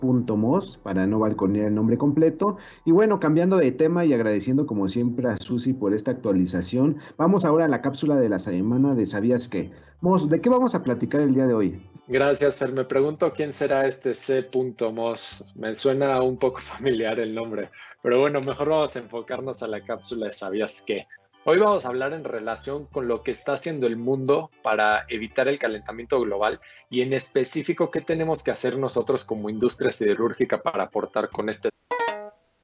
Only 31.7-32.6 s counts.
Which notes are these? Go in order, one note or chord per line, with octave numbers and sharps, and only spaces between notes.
B4
A#4
G#3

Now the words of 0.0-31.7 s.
Moss, para no balconear el nombre completo. Y bueno, cambiando de tema y agradeciendo como siempre a Susi por esta actualización, vamos ahora a la cápsula de la semana de ¿Sabías qué? Moss, ¿de qué vamos a platicar el día de hoy? Gracias, Fer. Me pregunto quién será este C. Moss. Me suena un poco familiar el nombre, pero bueno, mejor vamos a enfocarnos a la cápsula de ¿Sabías qué? Hoy vamos a hablar en relación con lo que está haciendo el mundo para evitar el calentamiento global y en específico qué tenemos que hacer nosotros como industria siderúrgica para aportar con este